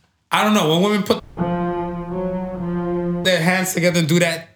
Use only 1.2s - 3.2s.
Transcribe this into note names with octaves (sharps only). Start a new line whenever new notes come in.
F3
F#3
F3